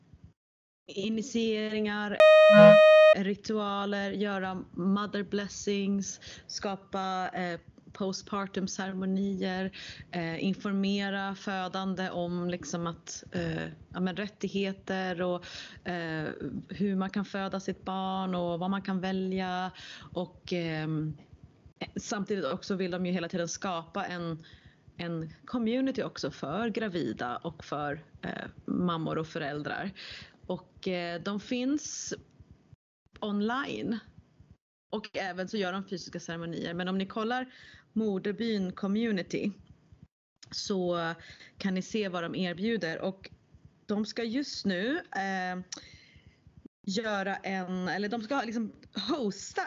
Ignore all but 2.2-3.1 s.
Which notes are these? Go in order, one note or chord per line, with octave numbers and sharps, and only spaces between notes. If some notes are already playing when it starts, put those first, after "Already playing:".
Already playing: D#5
E3 G#3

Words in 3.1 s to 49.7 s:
ritualer, göra mother blessings, skapa eh, postpartum ceremonier, eh, informera födande om liksom att, eh, ja, men rättigheter och eh, hur man kan föda sitt barn och vad man kan välja. Och ehm, samtidigt också vill de ju hela tiden skapa en en community också för gravida och för eh, mammor och föräldrar. Och eh, de finns online. Och även så gör de fysiska ceremonier. Men om ni kollar Moderbyn community så kan ni se vad de erbjuder. Och de ska just nu eh, göra en, eller de ska liksom hosta